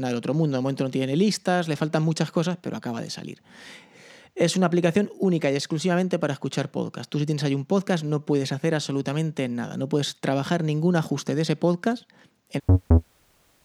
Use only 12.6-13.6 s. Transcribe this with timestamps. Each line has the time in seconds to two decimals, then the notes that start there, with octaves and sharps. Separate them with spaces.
12.69 F#2
12.90 E2